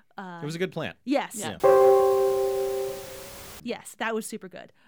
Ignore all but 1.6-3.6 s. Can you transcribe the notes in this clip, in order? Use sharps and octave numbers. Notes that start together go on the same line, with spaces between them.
G4 C5 C#5